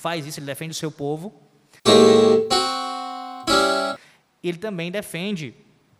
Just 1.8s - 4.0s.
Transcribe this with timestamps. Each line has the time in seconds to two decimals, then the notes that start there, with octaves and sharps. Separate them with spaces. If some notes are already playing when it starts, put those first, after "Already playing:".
1.86 D#2 A2 G#3 A3 G4
2.51 C4 F#4
3.47 G3 C#4 E4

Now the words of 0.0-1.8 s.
faz isso, ele defende o seu povo.